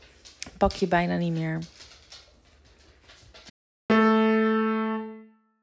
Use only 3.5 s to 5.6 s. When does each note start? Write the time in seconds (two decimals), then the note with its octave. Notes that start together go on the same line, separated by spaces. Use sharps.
3.90 A3 A4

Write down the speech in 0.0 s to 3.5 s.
pak je bijna niet meer.